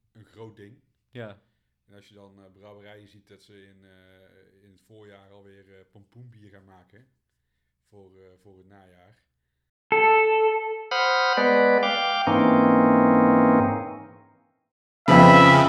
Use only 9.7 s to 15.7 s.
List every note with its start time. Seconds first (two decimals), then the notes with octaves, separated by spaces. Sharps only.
9.92 A4
10.91 C5 F#5 B5 D#6 F6
11.37 G#3 B3 B4 D5
11.83 F5 G5 D6
12.27 G#2 E3 A#3 C4 C#4 D#4
15.08 F2 C#3 F3 B3 E5 B5